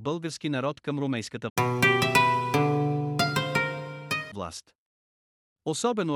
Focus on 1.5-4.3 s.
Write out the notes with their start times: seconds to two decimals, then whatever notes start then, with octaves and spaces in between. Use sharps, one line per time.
1.58 B2
1.82 G4
2.02 E5
2.15 B4
2.54 D3
3.19 F5
3.36 C5
3.55 A#4
4.11 D#5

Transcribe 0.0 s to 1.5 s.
български народ към ромейската